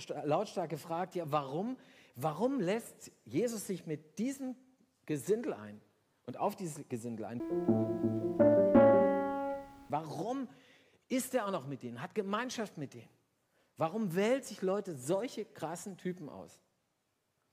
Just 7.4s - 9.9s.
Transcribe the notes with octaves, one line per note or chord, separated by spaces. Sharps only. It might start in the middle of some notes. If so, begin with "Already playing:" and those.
Already playing: E4
F3
A2
F3
A2
F3
A2 D4
G3
A2 C#4
G3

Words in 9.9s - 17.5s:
Warum ist er auch noch mit denen, hat Gemeinschaft mit denen? Warum wählt sich Leute solche krassen Typen aus?